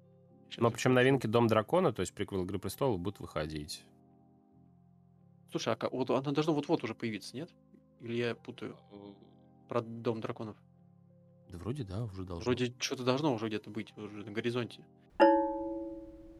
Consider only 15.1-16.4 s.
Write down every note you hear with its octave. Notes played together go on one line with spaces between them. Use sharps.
D#4 E4 C#5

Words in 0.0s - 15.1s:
Но причем новинки Дом Дракона, то есть приквел Игры Престолов, будут выходить. Слушай, а вот она должна вот-вот уже появиться, нет? Или я путаю про Дом Драконов? Да вроде да, уже должно. Вроде что-то должно уже где-то быть уже на горизонте.